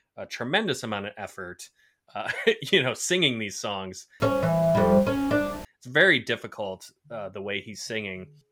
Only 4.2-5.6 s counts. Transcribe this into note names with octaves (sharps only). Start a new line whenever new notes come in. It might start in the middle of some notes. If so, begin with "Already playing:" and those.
C#4 C#5
E3
F2 G3
C#4
D4